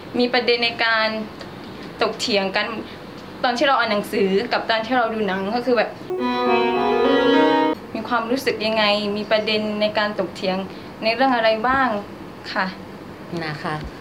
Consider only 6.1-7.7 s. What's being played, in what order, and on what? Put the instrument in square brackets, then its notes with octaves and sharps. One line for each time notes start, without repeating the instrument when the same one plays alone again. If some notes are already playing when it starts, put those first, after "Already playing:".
Already playing: [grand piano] F#4
[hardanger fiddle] B3
[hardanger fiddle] A#3 [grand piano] F#4
[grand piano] F#4
[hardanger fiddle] B3 [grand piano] G#4
[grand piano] A#4
[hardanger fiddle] C#4 [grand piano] B4
[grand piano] A#4
[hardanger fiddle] D#4